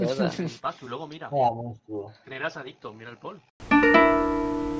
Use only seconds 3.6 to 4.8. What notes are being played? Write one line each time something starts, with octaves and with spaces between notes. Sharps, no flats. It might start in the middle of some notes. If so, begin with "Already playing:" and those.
D4
A#4
E4